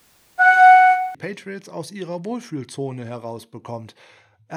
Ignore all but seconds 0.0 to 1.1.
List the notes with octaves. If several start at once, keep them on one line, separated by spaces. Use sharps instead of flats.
F#5